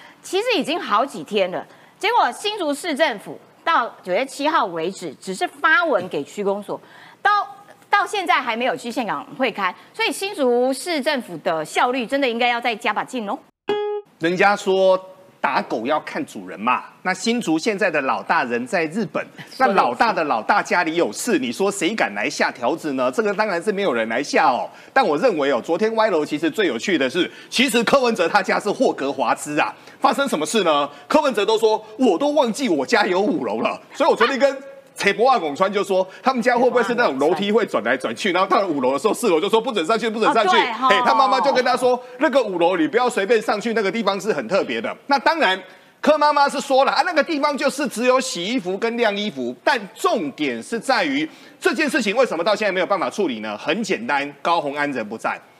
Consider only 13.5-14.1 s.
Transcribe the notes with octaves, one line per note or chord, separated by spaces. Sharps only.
G#4